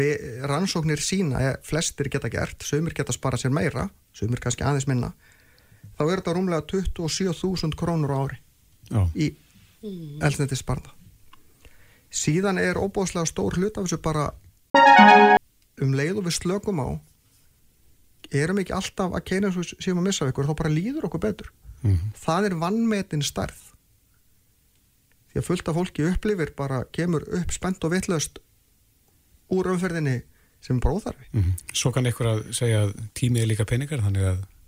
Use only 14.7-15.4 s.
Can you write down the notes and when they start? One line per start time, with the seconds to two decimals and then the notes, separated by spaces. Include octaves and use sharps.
14.74 C#4 A#5
14.86 G#5
14.96 G#3 F#5
15.07 G#5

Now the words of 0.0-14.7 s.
rannsóknir sína eða flestir geta gert, sömur geta spara sér meira sömur kannski aðeins minna þá er þetta rúmlega 27.000 krónur á ári Já. í eldsniti sparna síðan er óbúðslega stór hlut af þessu bara